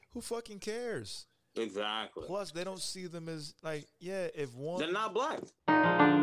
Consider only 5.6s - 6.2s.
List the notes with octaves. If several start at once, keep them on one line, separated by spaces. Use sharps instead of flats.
A#2 D#4
F3 G#3
D3 D4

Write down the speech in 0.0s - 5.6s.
Who fucking cares? exactly. Plus, they don't see them as like, yeah, if one, They're not black.